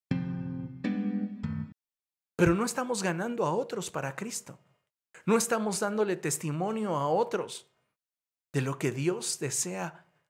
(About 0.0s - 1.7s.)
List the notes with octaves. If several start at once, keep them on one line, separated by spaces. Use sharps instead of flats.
D1 C3 F3 C4
G3 G#3 B3 D4
D#1 F#2 D#3 A3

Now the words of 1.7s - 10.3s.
pero no estamos ganando a otros para Cristo. No estamos dándole testimonio a otros de lo que Dios desea